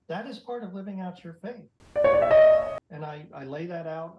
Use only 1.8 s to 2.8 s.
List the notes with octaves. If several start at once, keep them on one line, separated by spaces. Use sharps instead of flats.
D5
C#5
D5
E5
D#5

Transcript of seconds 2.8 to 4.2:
And I, I lay that out.